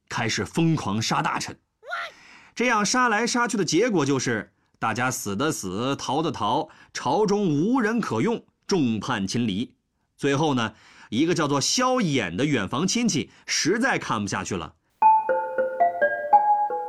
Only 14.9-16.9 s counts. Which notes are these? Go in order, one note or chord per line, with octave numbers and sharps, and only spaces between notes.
A5
C5
C5
F5
D5
G#5
B4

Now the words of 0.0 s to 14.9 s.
开始疯狂杀大臣，这样杀来杀去的结果就是大家死的死，逃的逃，朝中无人可用，众叛亲离。最后呢，一个叫做萧衍的远房亲戚实在看不下去了，